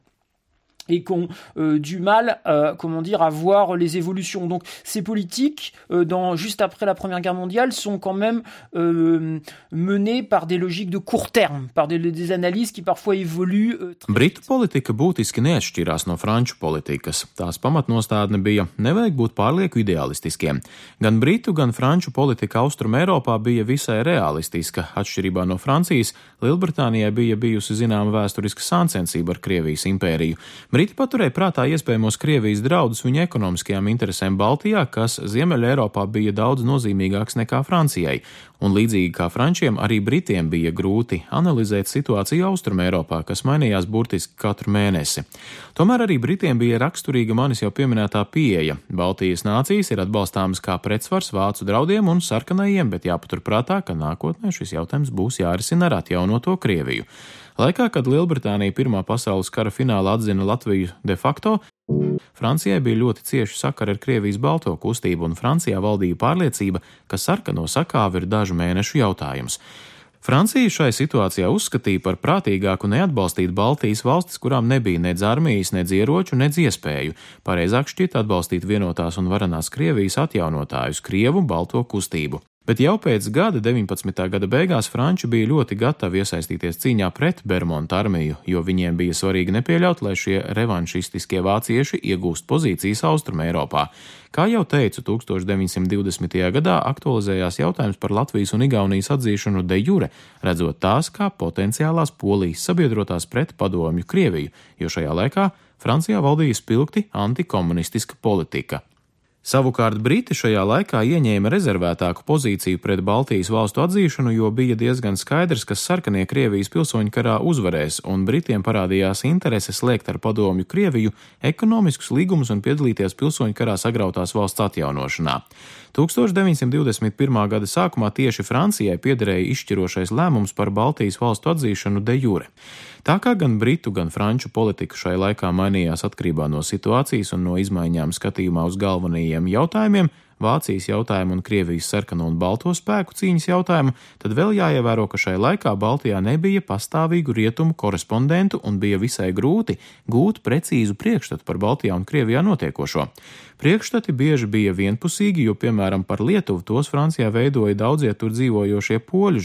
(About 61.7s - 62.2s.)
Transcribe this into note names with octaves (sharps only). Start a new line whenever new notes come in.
D3 F#3 A3